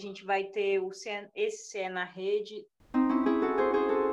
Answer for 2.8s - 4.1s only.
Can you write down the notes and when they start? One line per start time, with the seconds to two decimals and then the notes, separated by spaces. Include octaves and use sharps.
2.94 C4 D#4
3.09 C#4 E4
3.26 E4 G#4
3.42 F#4 A4
3.58 G#4 C5
3.74 G#4 C5
3.89 F#4 A4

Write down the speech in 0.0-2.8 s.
gente vai ter o CE, esse CE na rede,